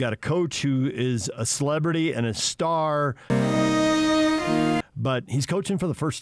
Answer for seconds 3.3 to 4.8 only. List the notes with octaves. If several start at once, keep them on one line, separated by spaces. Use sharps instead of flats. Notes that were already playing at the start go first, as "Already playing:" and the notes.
Already playing: C3 G3 A#3
D#4 D#5
D#3 A#3 D#4 F4 F5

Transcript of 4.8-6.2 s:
but he's coaching for the first